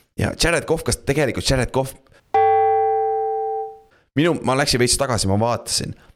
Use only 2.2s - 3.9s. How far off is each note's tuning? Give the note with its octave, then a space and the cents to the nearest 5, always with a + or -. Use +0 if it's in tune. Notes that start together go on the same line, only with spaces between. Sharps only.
A4 +0 G5 +0